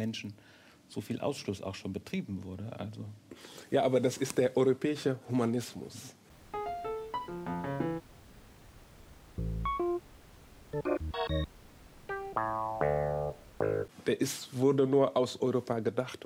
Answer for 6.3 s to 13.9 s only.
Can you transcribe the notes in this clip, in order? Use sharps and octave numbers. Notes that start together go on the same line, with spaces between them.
G#4
F5
A4
B5
F3
F2
C#3
E3
A1
C#6
F4
D3 A4
D4 F4 F#4 C5 D5 D#5
D#2
A#4 E5 F#5 A#5 C#6 G#6
D#2 D#3 C#5 A#6
G4
A2
D2
G#1